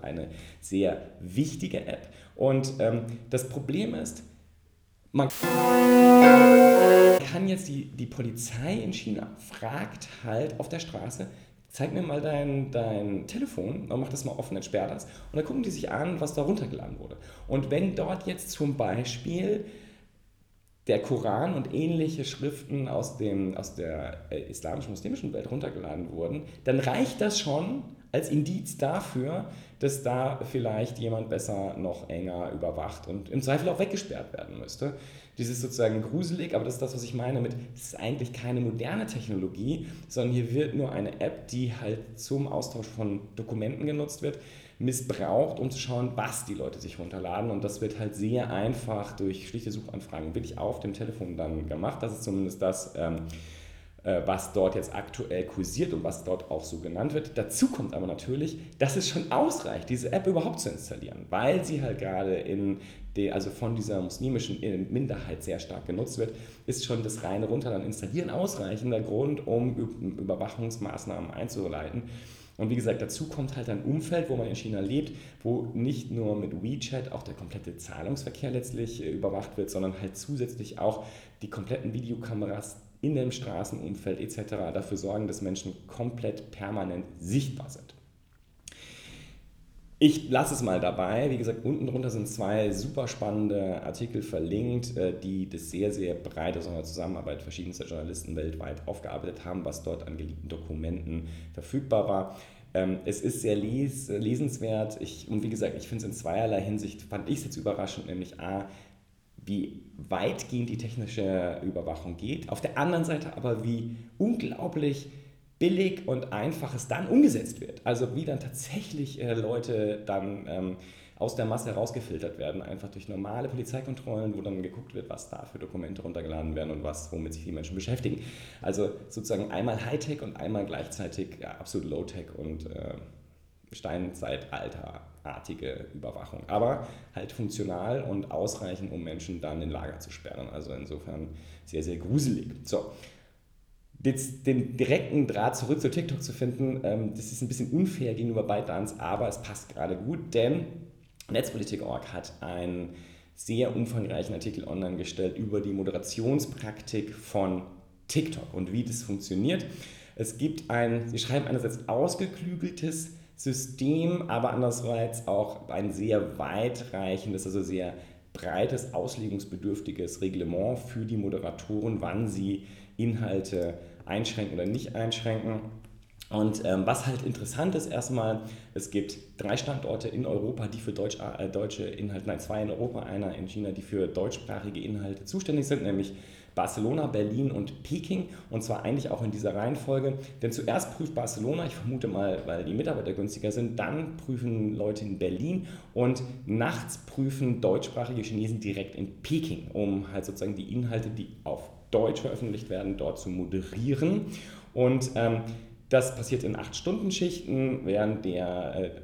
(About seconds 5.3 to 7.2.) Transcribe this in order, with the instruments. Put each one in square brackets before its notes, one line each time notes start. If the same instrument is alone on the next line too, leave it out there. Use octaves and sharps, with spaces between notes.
[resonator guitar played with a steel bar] F3 [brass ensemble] B3
[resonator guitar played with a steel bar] A#4 C5 F#5
[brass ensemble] F#3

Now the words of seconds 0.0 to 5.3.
eine sehr wichtige App. Und ähm, das Problem ist, man